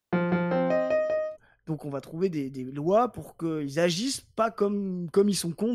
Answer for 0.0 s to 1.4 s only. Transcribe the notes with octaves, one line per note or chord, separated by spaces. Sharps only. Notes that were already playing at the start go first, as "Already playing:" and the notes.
F3
F3
C4
D#5
D#5
D#5